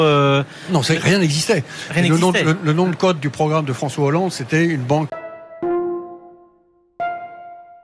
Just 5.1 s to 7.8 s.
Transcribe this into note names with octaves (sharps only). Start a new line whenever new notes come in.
E5
F4
F5